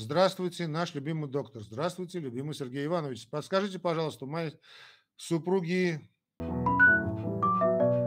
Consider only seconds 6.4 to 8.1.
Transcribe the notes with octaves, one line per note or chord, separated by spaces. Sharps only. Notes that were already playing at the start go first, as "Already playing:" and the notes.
Already playing: E2
B2 F#3
F#2 B5
F#6
C#3 F#3 A3 E4
A2
E3 G3
F#3 D6
B3 F#4 E5
B2 D5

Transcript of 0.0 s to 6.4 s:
Здравствуйте, наш любимый доктор. Здравствуйте, любимый Сергей Иванович. Подскажите, пожалуйста, у моей супруги